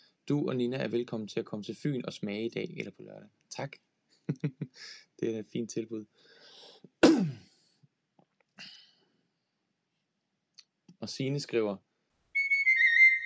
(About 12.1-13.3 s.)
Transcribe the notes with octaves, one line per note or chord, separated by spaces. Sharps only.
C#7
C#7
C7
A#6
C7
A#6
C7